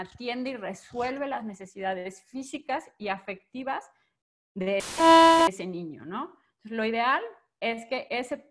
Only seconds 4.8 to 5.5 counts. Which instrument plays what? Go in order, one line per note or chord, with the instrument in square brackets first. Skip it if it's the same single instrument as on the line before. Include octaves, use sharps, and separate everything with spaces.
[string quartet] E4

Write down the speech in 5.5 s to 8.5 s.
ese niño, ¿no? Entonces, lo ideal es que ese,